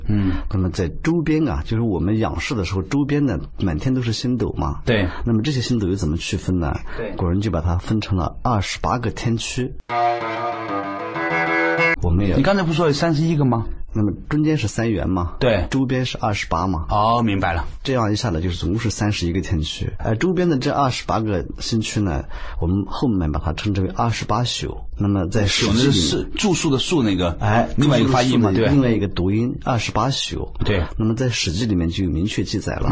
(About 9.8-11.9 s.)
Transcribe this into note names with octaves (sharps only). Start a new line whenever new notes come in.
A#2
A2
A#2
A2
G2
G2
A2
E2 E3
E2 E3
E2 E3
E3